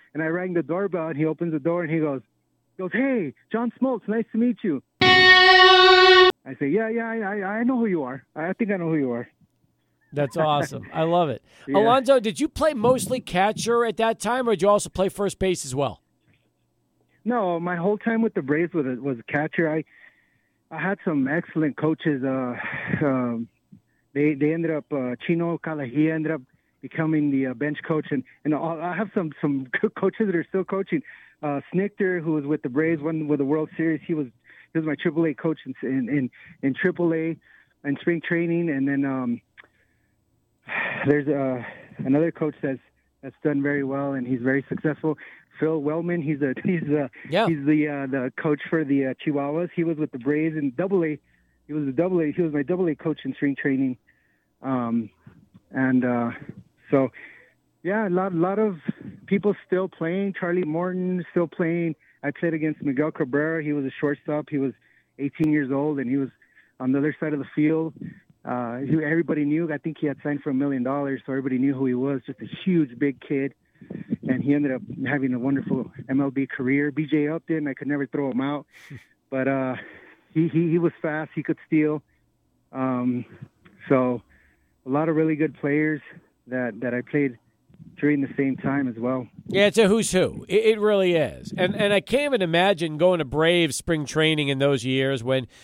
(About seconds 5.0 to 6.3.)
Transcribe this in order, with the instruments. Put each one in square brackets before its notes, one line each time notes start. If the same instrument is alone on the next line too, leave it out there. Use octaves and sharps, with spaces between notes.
[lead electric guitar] F#4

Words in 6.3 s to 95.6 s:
I say, yeah, yeah, I, I know who you are. I think I know who you are. That's awesome. I love it. Yeah. Alonzo, did you play mostly catcher at that time, or did you also play first base as well? No, my whole time with the Braves was was catcher. I I had some excellent coaches. Uh, um, they they ended up uh, Chino Cadahia ended up becoming the uh, bench coach, and and I have some some coaches that are still coaching. Uh, who was with the Braves, won with the World Series. He was he was my AAA coach in in in, in AAA and spring training, and then um, there's uh, another coach that's that's done very well, and he's very successful. Phil Wellman, he's a he's a yeah. he's the uh, the coach for the uh, Chihuahuas. He was with the Braves in Double A. He was a Double A. He was my Double A coach in spring training, um, and uh, so yeah, a lot a lot of people still playing. Charlie Morton still playing. I played against Miguel Cabrera. He was a shortstop. He was 18 years old, and he was on the other side of the field. Uh, he, everybody knew. I think he had signed for a million dollars, so everybody knew who he was. Just a huge, big kid, and he ended up having a wonderful MLB career. BJ Upton, I could never throw him out, but uh, he, he he was fast. He could steal. Um, so, a lot of really good players that that I played during the same time as well. Yeah, it's a who's who. It, it, really is. And and I can't even imagine going to Brave spring training in those years when